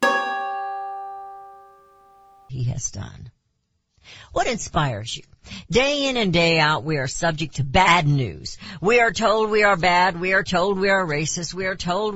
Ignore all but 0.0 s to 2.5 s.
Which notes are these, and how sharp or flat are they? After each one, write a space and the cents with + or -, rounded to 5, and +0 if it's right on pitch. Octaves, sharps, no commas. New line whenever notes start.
G4 +5 C#5 +0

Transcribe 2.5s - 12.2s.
He has done. What inspires you? Day in and day out, we are subject to bad news. We are told we are bad. We are told we are racist. We are told